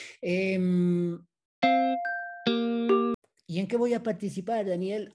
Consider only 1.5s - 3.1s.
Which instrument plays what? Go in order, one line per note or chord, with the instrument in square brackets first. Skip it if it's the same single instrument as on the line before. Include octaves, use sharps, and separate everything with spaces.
[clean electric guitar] C4 [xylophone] F5
[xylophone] G6
[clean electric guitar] A#3 [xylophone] G4
[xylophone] G4